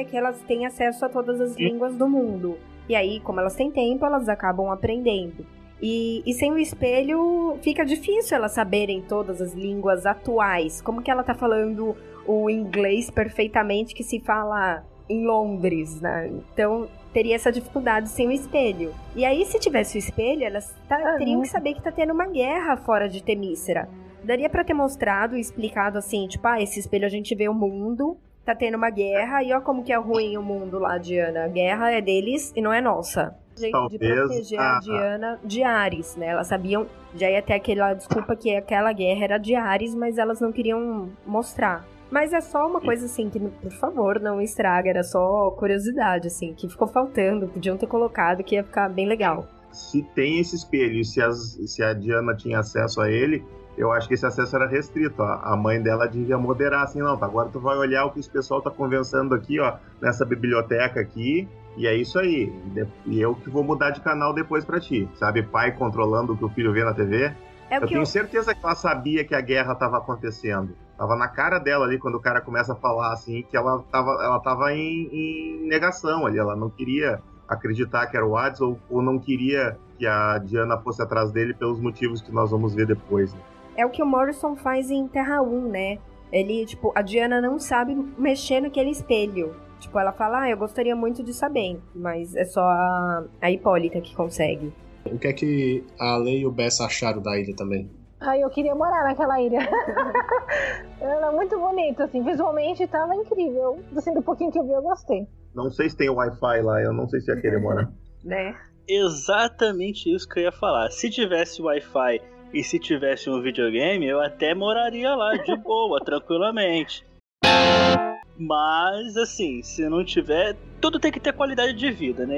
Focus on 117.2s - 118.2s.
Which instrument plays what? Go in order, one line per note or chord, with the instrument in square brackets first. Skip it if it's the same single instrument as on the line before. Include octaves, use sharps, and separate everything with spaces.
[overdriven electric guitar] F#2 C4 [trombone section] A3 F4 [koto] G#5 A5